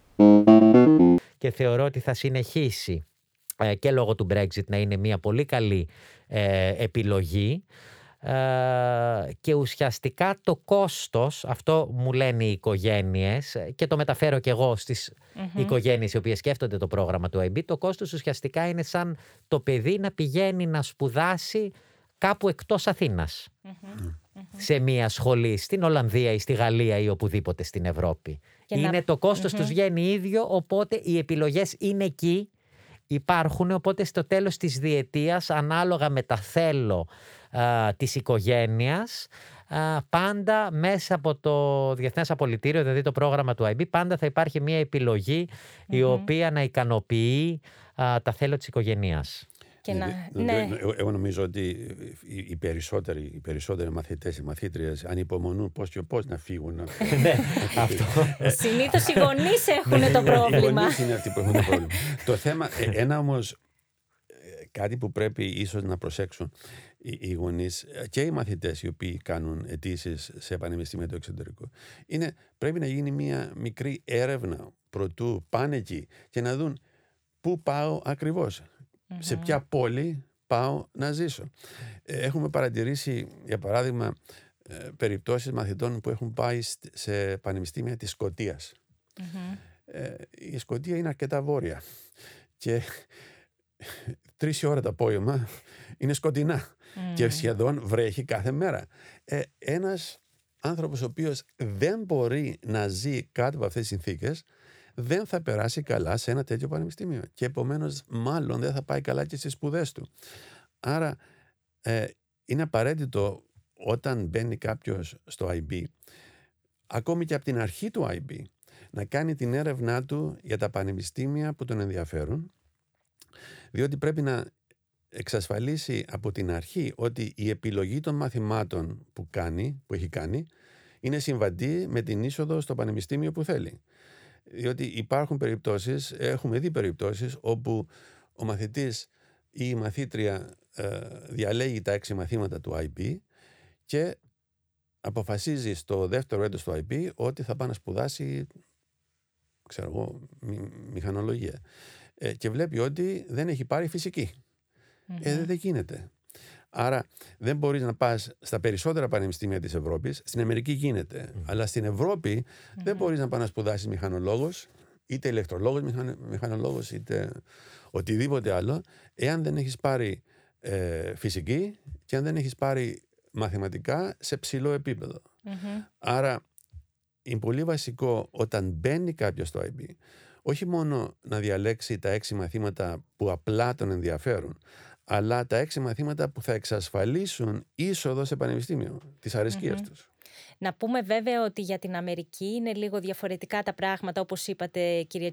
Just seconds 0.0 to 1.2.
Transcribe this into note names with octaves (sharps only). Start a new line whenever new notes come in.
G#2
A2
A2
B2
D#3
F2